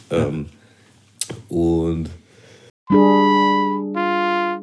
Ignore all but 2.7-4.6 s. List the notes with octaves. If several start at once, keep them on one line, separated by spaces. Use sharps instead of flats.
G3 D4 G#4 B5
F4